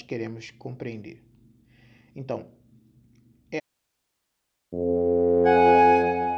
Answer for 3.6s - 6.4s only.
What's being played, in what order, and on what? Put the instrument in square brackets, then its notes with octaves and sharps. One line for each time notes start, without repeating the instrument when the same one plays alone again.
[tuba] F2
[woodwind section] F#5 G#5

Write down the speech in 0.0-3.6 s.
queremos compreender. Então, é